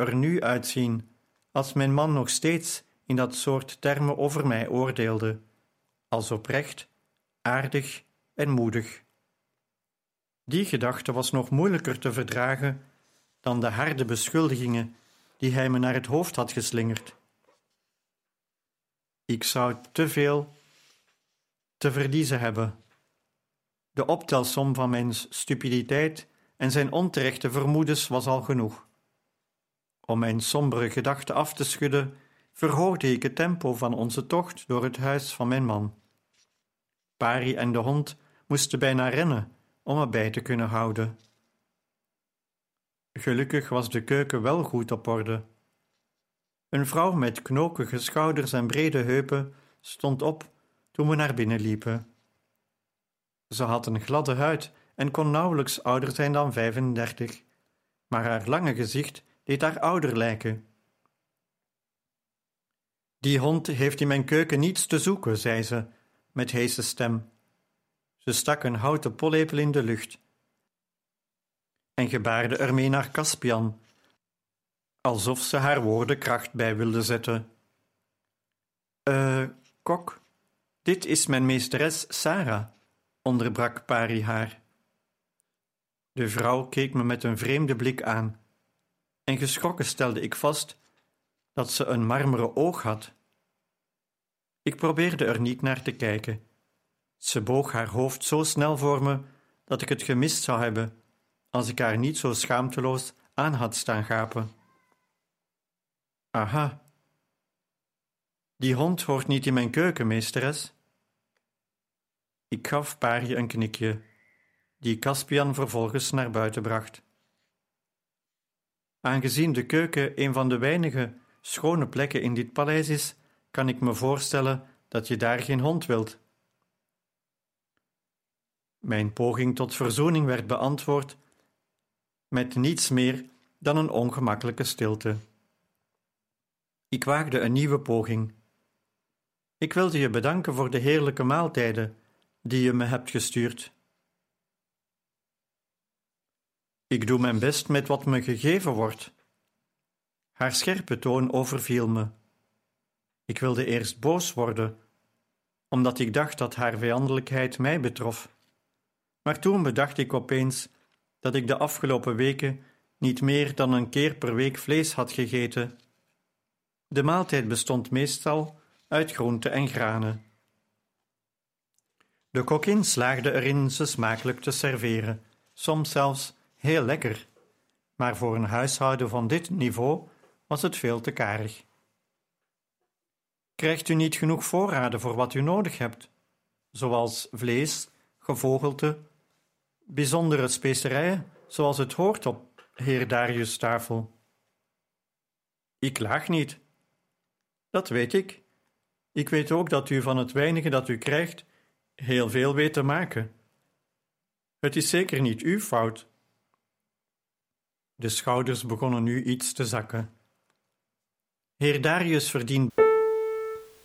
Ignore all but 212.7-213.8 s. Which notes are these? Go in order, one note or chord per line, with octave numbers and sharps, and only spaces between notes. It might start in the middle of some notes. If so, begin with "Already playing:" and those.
A4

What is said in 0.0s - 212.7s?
er nu uitzien als mijn man nog steeds in dat soort termen over mij oordeelde, als oprecht, aardig en moedig? Die gedachte was nog moeilijker te verdragen dan de harde beschuldigingen die hij me naar het hoofd had geslingerd. Ik zou te veel te verliezen hebben. De optelsom van mijn stupiditeit en zijn onterechte vermoedens was al genoeg. Om mijn sombere gedachten af te schudden, verhoogde ik het tempo van onze tocht door het huis van mijn man. Pari en de hond moesten bijna rennen om me bij te kunnen houden. Gelukkig was de keuken wel goed op orde. Een vrouw met knokige schouders en brede heupen stond op toen we naar binnen liepen. Ze had een gladde huid en kon nauwelijks ouder zijn dan 35, maar haar lange gezicht deed haar ouder lijken. Die hond heeft in mijn keuken niets te zoeken, zei ze met heese stem. Ze stak een houten pollepel in de lucht en gebaarde ermee naar Caspian, alsof ze haar woorden kracht bij wilde zetten. Eh, kok, dit is mijn meesteres Sarah, onderbrak Pari haar. De vrouw keek me met een vreemde blik aan, en geschrokken stelde ik vast dat ze een marmeren oog had. Ik probeerde er niet naar te kijken. Ze boog haar hoofd zo snel voor me dat ik het gemist zou hebben als ik haar niet zo schaamteloos aan had staan gapen. Aha. Die hond hoort niet in mijn keuken, meesteres. Ik gaf Pari een knikje, die Caspian vervolgens naar buiten bracht. Aangezien de keuken een van de weinige schone plekken in dit paleis is, kan ik me voorstellen dat je daar geen hond wilt. Mijn poging tot verzoening werd beantwoord met niets meer dan een ongemakkelijke stilte. Ik waagde een nieuwe poging. Ik wilde je bedanken voor de heerlijke maaltijden die je me hebt gestuurd. Ik doe mijn best met wat me gegeven wordt. Haar scherpe toon overviel me. Ik wilde eerst boos worden, omdat ik dacht dat haar vijandelijkheid mij betrof. Maar toen bedacht ik opeens dat ik de afgelopen weken niet meer dan een keer per week vlees had gegeten. De maaltijd bestond meestal uit groenten en granen. De kokin slaagde erin ze smakelijk te serveren, soms zelfs heel lekker, maar voor een huishouden van dit niveau was het veel te karig. Krijgt u niet genoeg voorraden voor wat u nodig hebt, zoals vlees, gevogelte, bijzondere specerijen, zoals het hoort op heer Darius' tafel? Ik laag niet. Dat weet ik. Ik weet ook dat u van het weinige dat u krijgt heel veel weet te maken. Het is zeker niet uw fout. De schouders begonnen nu iets te zakken. Heer Darius verdient